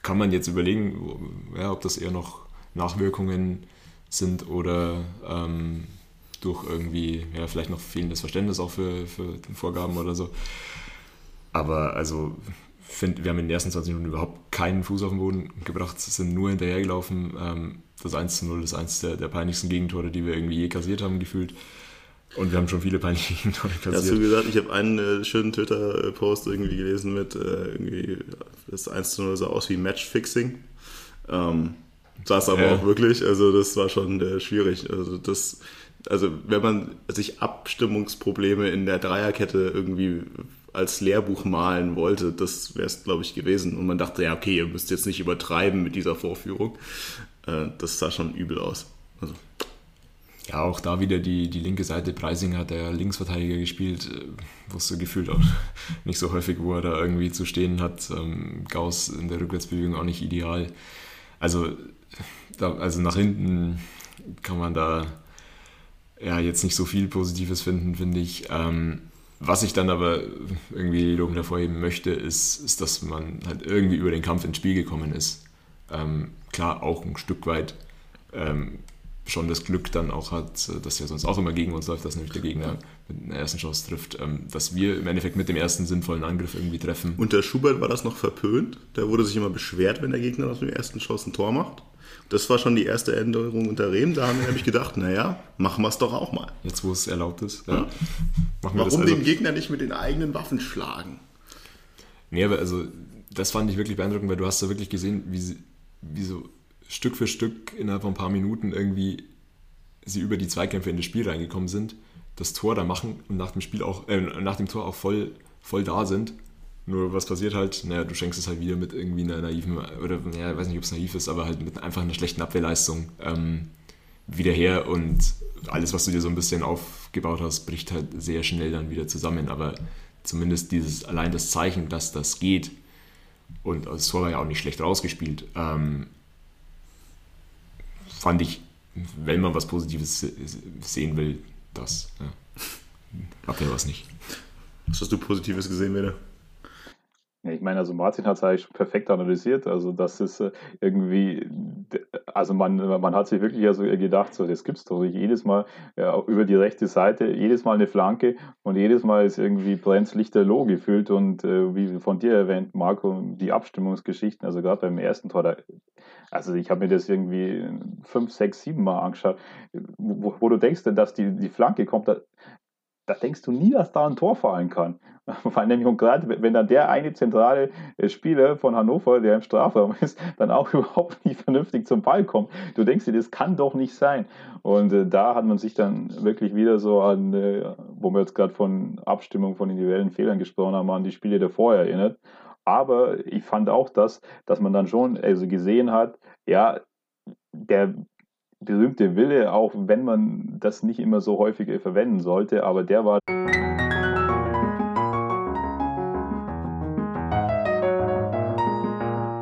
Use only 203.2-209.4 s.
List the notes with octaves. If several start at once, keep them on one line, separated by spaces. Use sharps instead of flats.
F#3 C#7
E2 A#6
B6
E2
B2 A#6
G#6
F#3
F#6
E2 E6
A#2 C#6
A#2
B5
G#3
G#3 G#5
A#2 B5
A#2 C#6
F#3 C#6
C#2
A#5
C#2
C#3 G#5
F#3
C#2
G#3
E2
E2
D#3
G#3
E2
G#2 F#5
G#2 E5
F#3 D#5
F#3 C#5
G#2
C#5
G#2
A#2 E5
A#2
A#5
G#3
G#3
A#2
A#2